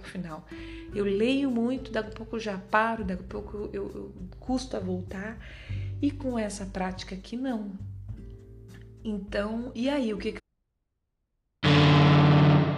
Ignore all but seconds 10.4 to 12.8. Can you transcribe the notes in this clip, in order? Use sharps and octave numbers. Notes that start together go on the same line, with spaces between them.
F#2 D3